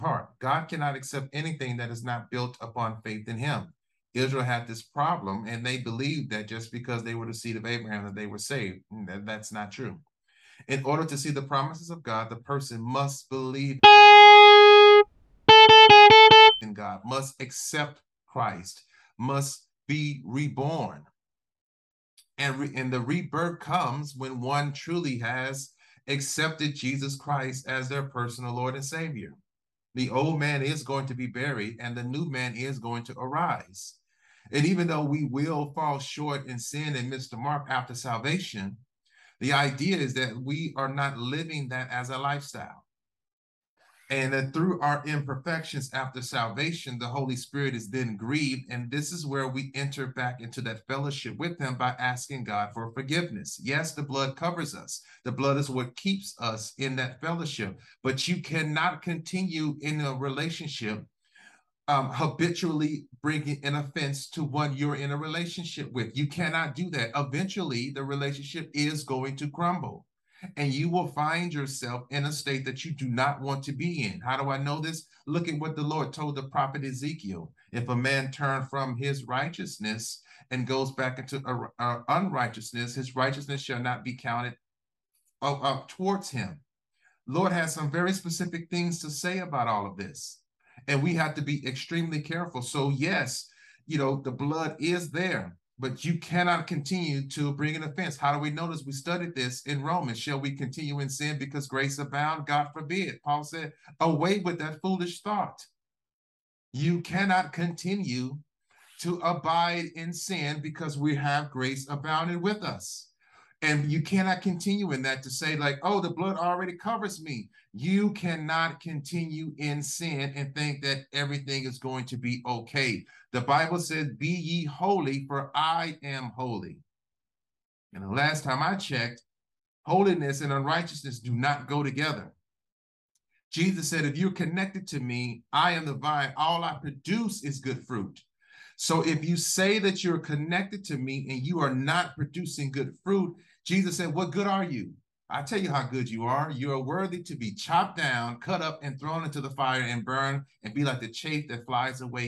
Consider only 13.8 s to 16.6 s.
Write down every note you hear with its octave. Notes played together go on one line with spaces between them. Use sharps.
G#4
A4
A4
G#4
A4
A4